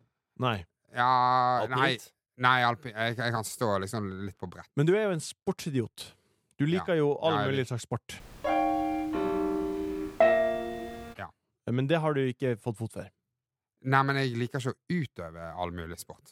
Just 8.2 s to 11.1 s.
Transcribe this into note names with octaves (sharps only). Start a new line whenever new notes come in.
D#4 C#5 F5 G5
B1 G3
A#3 F4 E5 A#6 E7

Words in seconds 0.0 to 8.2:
Nei. Ja, nei, nei alpin, jeg, jeg kan stå liksom litt på brett. Men du er jo en sportsidiot. Du liker jo all Ja, mulig slags sport.